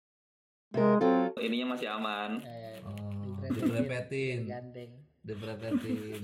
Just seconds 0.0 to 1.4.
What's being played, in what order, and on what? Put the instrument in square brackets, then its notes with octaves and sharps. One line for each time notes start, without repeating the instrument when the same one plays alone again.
[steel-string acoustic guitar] C3 A#4 [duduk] G#3
[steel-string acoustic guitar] F#3 F4 A4 [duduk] C4